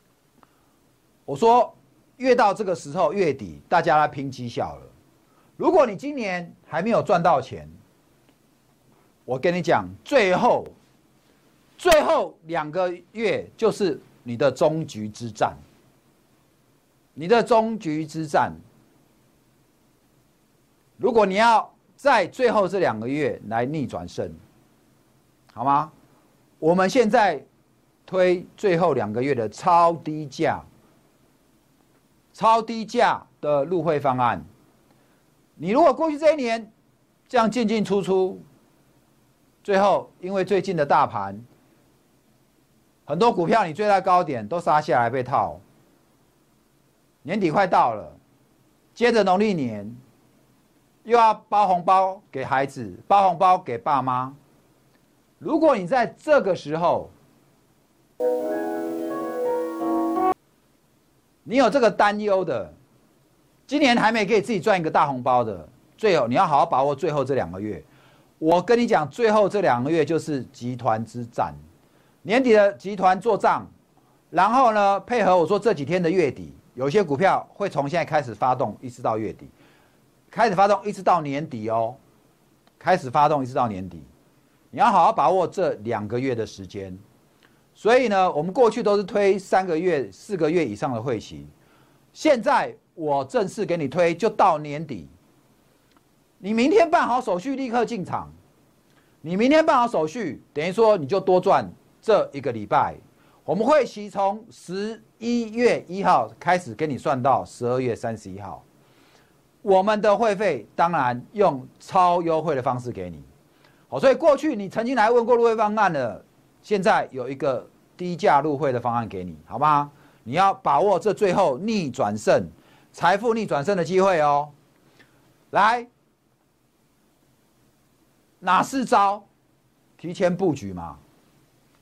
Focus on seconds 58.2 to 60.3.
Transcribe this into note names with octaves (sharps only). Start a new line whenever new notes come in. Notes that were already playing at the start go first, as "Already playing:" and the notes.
Already playing: B3 D#4
G#3 C#4 E4 F#5
G#5
F#5
E5
E5
D#5
A#3 E4 C#5
B4
A#4
A#3 C#4 E4
F#4